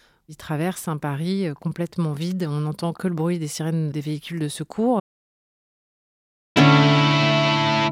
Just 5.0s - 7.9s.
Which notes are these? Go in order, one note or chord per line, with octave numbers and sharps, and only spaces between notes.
D3 A3 C#4 E4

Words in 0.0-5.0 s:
Il traverse un Paris euh, complètement vide. On n'entend que le bruit des sirènes des véhicules de secours.